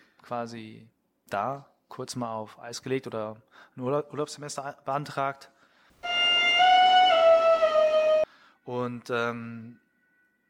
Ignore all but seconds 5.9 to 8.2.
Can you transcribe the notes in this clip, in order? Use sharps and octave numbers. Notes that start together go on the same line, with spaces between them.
F5
F#5
E5
D#5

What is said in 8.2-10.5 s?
Und ähm,